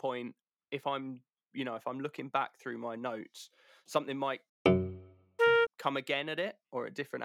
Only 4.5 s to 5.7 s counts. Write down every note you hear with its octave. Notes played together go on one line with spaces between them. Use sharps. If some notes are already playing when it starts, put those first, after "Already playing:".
F#2
A#4